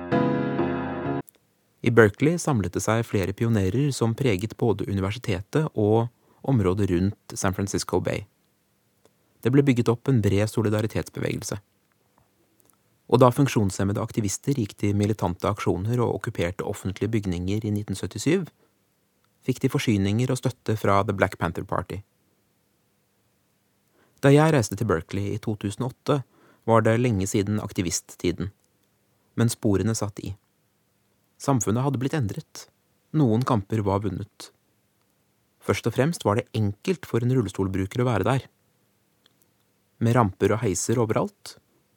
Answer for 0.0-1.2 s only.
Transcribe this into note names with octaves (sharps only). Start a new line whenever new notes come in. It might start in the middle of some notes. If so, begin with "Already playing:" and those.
Already playing: F2
C#3 E3 G#3 B3
F2
C#3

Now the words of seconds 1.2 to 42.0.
I Berkeley samlet det seg flere pionerer som preget både universitetet og området rundt San Francisco Bay. Det ble bygget opp en bred solidaritetsbevegelse. Og da funksjonshemmede aktivister gikk til militante aksjoner og okkuperte offentlige bygninger i 1977, fikk de forsyninger og støtte fra The Black Panther Party. Da jeg reiste til Berkeley i 2008, var det lenge siden aktivisttiden, men sporene satt i. Samfunnet hadde blitt endret. Noen kamper var vunnet. Først og fremst var det enkelt for en rullestolbruker å være der. Med ramper og heiser overalt,